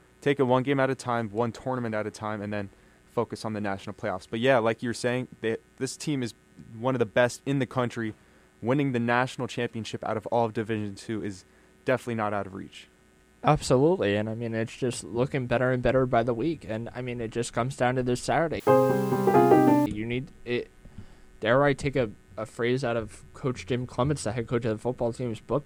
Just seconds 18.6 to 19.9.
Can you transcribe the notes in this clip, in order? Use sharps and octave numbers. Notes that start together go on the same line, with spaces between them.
C3 G#4 C5
G3
G3
G4
C3 F4 G#4
D#4 G4
C3
D4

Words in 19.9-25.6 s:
You need it. Dare I take a, a phrase out of Coach Jim Clements, the head coach of the football team's book?